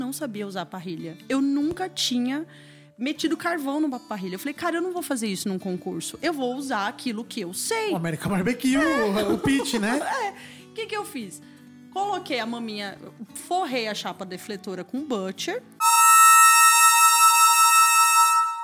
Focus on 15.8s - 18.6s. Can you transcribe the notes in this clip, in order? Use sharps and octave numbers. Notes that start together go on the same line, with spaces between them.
A#5 E6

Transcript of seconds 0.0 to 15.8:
não sabia usar parrilha. Eu nunca tinha metido carvão numa parrilha. Eu falei, cara, eu não vou fazer isso num concurso. Eu vou usar aquilo que eu sei. O American Barbecue, o, o pitch, né? É. O que, que eu fiz? Coloquei a maminha, forrei a chapa defletora com butcher,